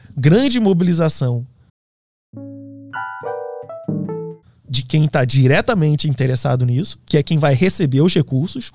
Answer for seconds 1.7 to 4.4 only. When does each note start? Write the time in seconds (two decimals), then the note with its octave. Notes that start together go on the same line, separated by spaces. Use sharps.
2.33 A2 C#4
2.93 G5 A5 B5 F6 F#6
3.23 A#4 B4 D5 F#5 G5
3.69 E5
3.88 A2 D#3 G3 A3 D4
4.05 E3 A4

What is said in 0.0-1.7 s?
grande mobilização